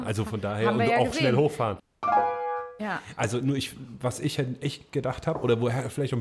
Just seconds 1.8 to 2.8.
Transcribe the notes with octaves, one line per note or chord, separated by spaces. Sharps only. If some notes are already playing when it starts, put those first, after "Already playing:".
B4 F5 G#5 D6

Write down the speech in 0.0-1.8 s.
Also von daher und ja auch gesehen. schnell hochfahren.